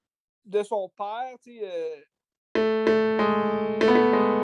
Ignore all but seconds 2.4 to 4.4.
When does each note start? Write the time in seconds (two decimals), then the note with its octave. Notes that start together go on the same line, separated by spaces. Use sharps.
2.55 A3
2.87 A3
3.19 G#3
3.81 A3
3.88 B3
3.95 A3
4.13 G#3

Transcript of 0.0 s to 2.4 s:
de son père, tu euh,